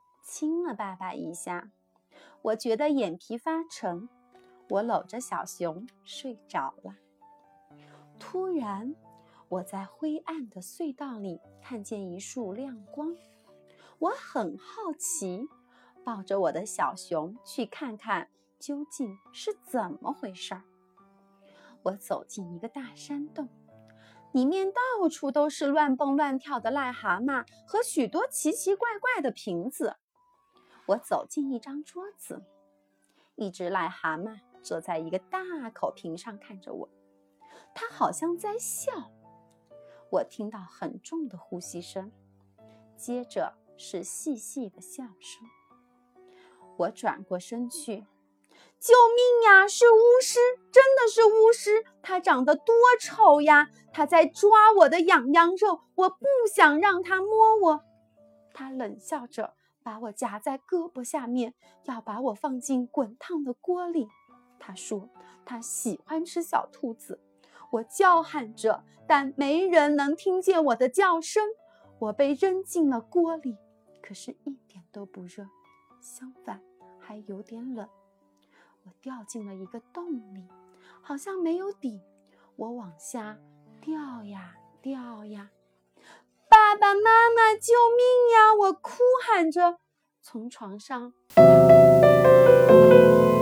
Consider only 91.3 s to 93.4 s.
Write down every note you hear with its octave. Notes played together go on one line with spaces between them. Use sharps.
E2 C3 F#3 E5
E5
D5
C5
B4
E2 B2 F#3 A3 C5
B4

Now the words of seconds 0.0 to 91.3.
亲了爸爸一下。我觉得眼皮发沉，我搂着小熊睡着了。突然，我在灰暗的隧道里看见一束亮光，我很好奇，抱着我的小熊去看看究竟是怎么回事儿。我走进一个大山洞。里面到处都是乱蹦乱跳的癞蛤蟆和许多奇奇怪怪的瓶子。我走进一张桌子，一只癞蛤蟆坐在一个大口瓶上看着我，它好像在笑。我听到很重的呼吸声，接着是细细的笑声。我转过身去。救命呀！是巫师，真的是巫师！他长得多丑呀！他在抓我的痒痒肉，我不想让他摸我。他冷笑着，把我夹在胳膊下面，要把我放进滚烫的锅里。他说他喜欢吃小兔子。我叫喊着，但没人能听见我的叫声。我被扔进了锅里，可是一点都不热，相反还有点冷。我掉进了一个洞里，好像没有底。我往下掉呀掉呀，爸爸妈妈救命呀！我哭喊着从床上